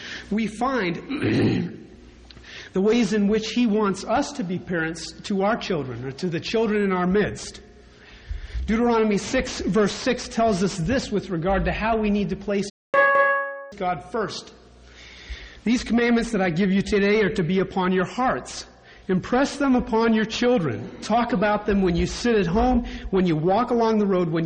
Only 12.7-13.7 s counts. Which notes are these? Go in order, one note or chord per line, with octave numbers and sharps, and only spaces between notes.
C#5
C#5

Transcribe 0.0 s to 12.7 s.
we find the ways in which He wants us to be parents to our children or to the children in our midst. Deuteronomy 6, verse 6 tells us this with regard to how we need to place